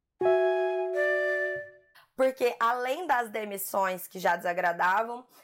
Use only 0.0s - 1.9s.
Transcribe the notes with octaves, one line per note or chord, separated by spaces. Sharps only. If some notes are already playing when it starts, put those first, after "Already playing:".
F#4 E5 G#5
D5